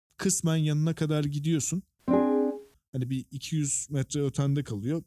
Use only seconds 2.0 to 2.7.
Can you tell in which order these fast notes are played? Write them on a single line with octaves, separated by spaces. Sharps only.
C4 D4 G#4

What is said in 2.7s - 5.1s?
Hani bir 200 metre ötende kalıyor.